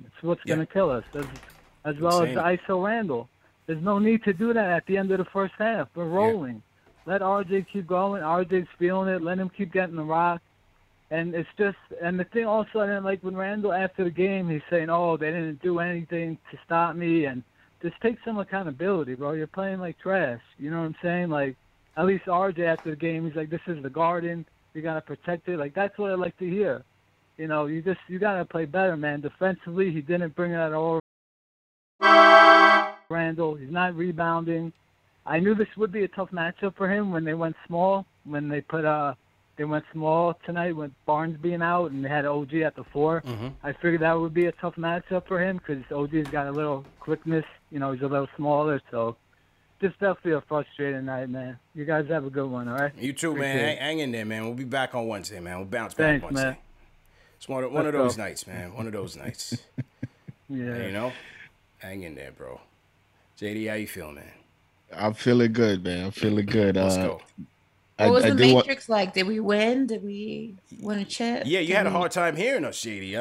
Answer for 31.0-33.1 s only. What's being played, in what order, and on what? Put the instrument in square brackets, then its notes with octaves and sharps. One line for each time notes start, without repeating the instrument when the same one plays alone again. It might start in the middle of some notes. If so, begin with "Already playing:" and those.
[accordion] G#3 E4 G4 E5 C#6 G6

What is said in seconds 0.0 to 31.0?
It's what's Yeah. going to kill us, as, as well as Insane. ISO Randle. There's no need to do that at the end of the first half. We're rolling. Let RJ keep going. RJ's feeling it. Let him keep getting the rock. And it's just, and the thing also, I didn't like when Randle after the game, he's saying, "Oh, they didn't do anything to stop me," and just take some accountability, bro. You're playing like trash. You know what I'm saying? Like, at least RJ after the game, he's like, "This is the Garden. You gotta protect it." Like that's what I like to hear. You know, you just you gotta play better, man. Defensively, he didn't bring it at all.